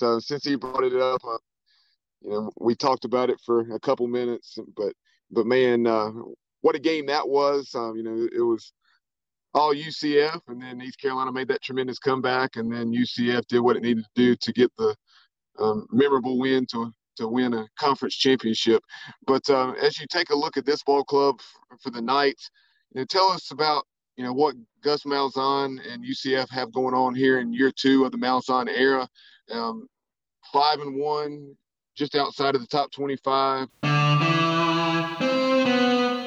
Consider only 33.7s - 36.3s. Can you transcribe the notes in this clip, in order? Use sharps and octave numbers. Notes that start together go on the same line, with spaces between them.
D3
E3
C4
B3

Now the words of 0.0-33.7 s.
uh, since he brought it up, uh, you know, we talked about it for a couple minutes. But but man, uh, what a game that was! Um, you know, it was all UCF, and then East Carolina made that tremendous comeback, and then UCF did what it needed to do to get the um, memorable win to to win a conference championship. But uh, as you take a look at this ball club for the Knights, you know, tell us about you know what Gus Malzahn and UCF have going on here in year two of the Malzahn era. Um, five and one, just outside of the top 25,